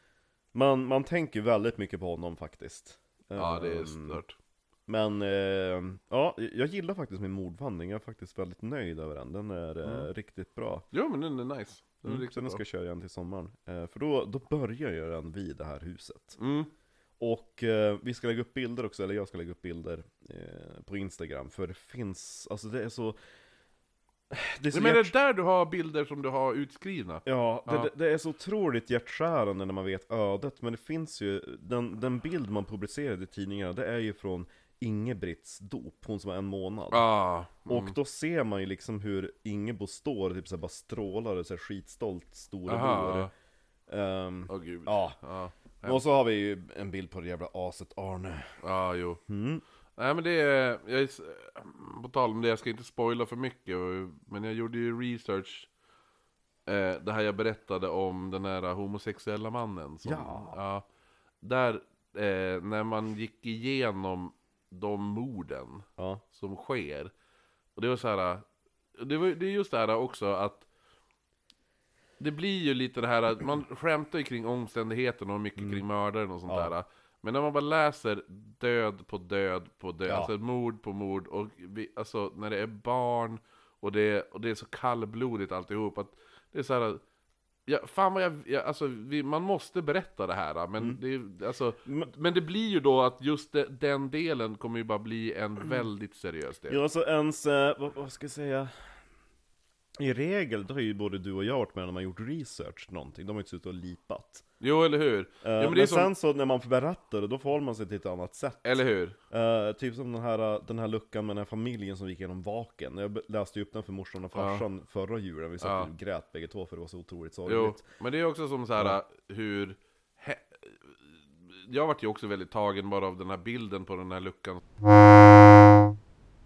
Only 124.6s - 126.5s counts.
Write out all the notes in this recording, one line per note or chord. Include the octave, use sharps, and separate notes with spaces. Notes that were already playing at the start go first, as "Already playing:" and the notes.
G#2